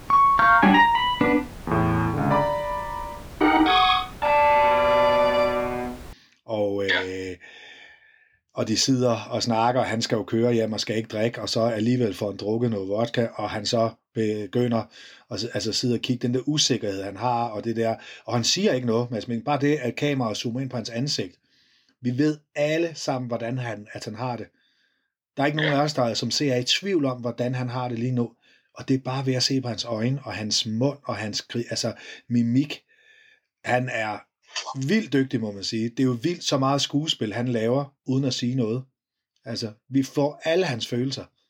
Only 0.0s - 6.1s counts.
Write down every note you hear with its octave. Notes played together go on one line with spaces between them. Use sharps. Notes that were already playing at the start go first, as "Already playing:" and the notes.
C#6
F5 A#5 C#6 F6 G6
F#3 G3 D4 G#5
A#5
B5
B3 D4 B4
E2 A2
C#2 D3
D5 A#5 B5
D#4 G4 A4 A#4 F#5
F#5 C#6 D#6 G#6
B2 D5 A5